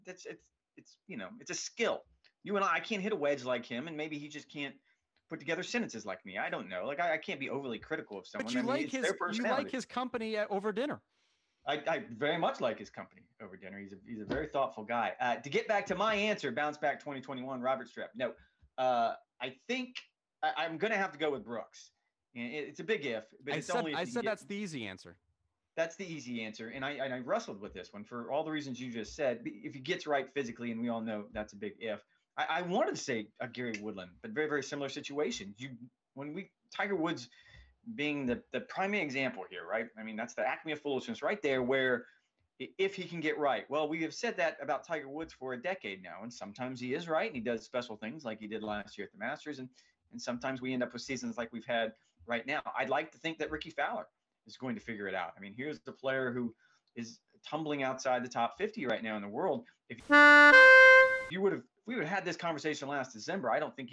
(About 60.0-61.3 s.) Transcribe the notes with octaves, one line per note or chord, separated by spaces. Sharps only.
D4
C5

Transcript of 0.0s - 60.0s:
that's it's it's you know it's a skill. You and I, I can't hit a wedge like him, and maybe he just can't put together sentences like me. I don't know. Like I, I can't be overly critical of someone. But you I mean, like his you like his company at, over dinner. I, I, very much like his company over dinner. He's a he's a very thoughtful guy. Uh, to get back to my answer, bounce back 2021, Robert Streb. No, uh, I think I, am going to have to go with Brooks. And it's a big if, but I it's said, only. I said that's the easy answer. That's the easy answer, and I and I wrestled with this one for all the reasons you just said. If he gets right physically, and we all know that's a big if. I, I wanted to say a Gary Woodland, but very very similar situation. You when we Tiger Woods being the the primary example here, right? I mean that's the acme of foolishness right there, where if he can get right. Well, we have said that about Tiger Woods for a decade now, and sometimes he is right and he does special things like he did last year at the Masters, and and sometimes we end up with seasons like we've had right now. I'd like to think that Rickie Fowler is going to figure it out. I mean, here's the player who is tumbling outside the top 50 right now in the world. If